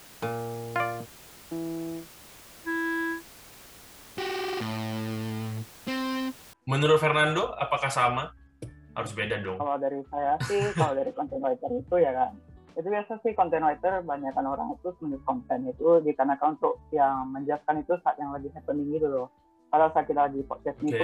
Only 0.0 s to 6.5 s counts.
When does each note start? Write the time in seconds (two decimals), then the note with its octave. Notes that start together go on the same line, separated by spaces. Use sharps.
0.22 A#2
0.76 F4 D5
1.51 E3
2.66 E4
4.18 F#4 G4
4.60 A2
5.88 C4